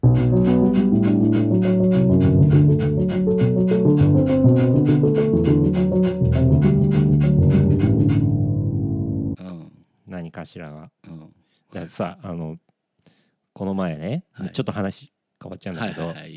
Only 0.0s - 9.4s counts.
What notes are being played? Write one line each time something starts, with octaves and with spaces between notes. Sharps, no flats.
B1
B2
F#3
B3
G3
G3
A2
D4
A2
A2
F#3
F#3
F#3
C2
F#2
G1
D2
D3
A3
D2
F#3
F#3
A4
B2
F#3
A3
D3
G1
C4
C4
B2
B3
D3
D3
A3
A3
E2
D3
F#3
F#3
F#3
F#3
E1
C3
D2
G3
D2
D2
D2
F#3
F#1
G3
G2
A1
D3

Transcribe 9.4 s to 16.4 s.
うん。何かしらが。うん。だからさあのこの前ね、はい。ちょっと話変わっちゃうんだけど、はいはいはい。